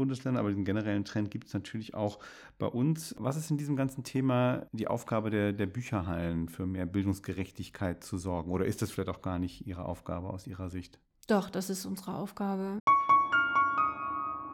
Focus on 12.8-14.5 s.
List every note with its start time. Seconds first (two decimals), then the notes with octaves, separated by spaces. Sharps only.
12.87 C#6
13.09 C#6
13.32 F6
13.55 C#6
13.78 D#6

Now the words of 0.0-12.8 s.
Bundesländern, aber den generellen Trend gibt es natürlich auch bei uns. Was ist in diesem ganzen Thema die Aufgabe der, der Bücherhallen für mehr Bildungsgerechtigkeit zu sorgen? Oder ist das vielleicht auch gar nicht Ihre Aufgabe aus Ihrer Sicht? Doch, das ist unsere Aufgabe.